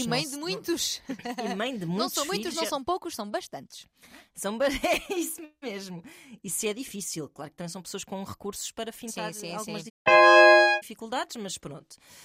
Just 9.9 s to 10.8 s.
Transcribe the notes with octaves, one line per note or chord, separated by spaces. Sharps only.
F4 C5 D#5 G#5